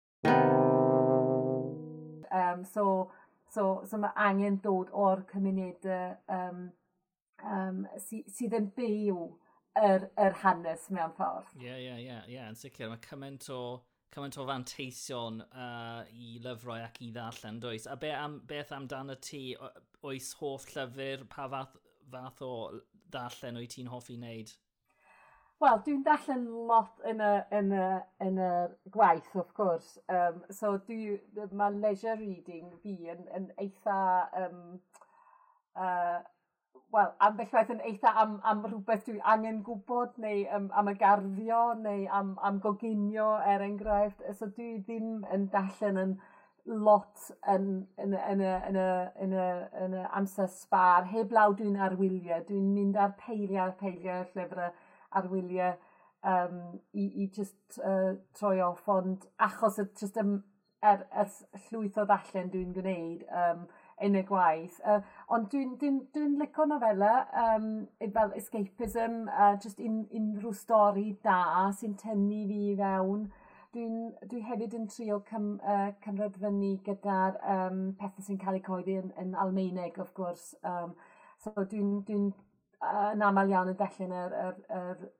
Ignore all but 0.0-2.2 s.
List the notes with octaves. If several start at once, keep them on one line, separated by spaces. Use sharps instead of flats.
C3 D#3 B3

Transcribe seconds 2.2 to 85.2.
Um, so, so, so mae angen dod o'r cymunedau um, um, sydd yn byw yr, yr hanes mewn ffordd. Ie, ie, ie, ie, yn sicr. Mae cymaint o cymaint o fanteision uh, i lyfrau ac i ddarllen, does? A be am, beth amdano ti? Oes hoff llyfr, pa fath, fath o ddarllen o'i ti'n hoffi wneud? Wel, dwi'n darllen lot yn y, yn y, yn y gwaith, of course. Um, so, mae leisure reading fi yn, yn eitha... Um, uh, wel, ambell waith yn eitha am, am rhywbeth dwi angen gwybod, neu um, am y garddio, neu am, am goginio, er enghraifft. So dwi ddim yn dallen yn lot yn, yn, yn, y, yn, y, yn, y, yn y amser sbar. Heb law dwi'n arwyliau, Dwi'n mynd ar peiliau, peiliau llyfrau arwyliau um, i, i just uh, troi off. Ond achos y, just, um, er, er llwyth o ddallen dwi'n gwneud, um, yn y gwaith. Uh, ond dwi'n dwi, dwi, dwi licio nofela um, fel escapism, uh, just un, unrhyw stori da sy'n tynnu fi i fewn. Dwi'n dwi hefyd yn trio cym, uh, cymrydfynu gyda'r um, pethau sy'n cael eu coeddi yn, yn Almeineg, of gwrs. Um, so dwi'n dwi yn aml iawn yn dellun yr, yr, yr,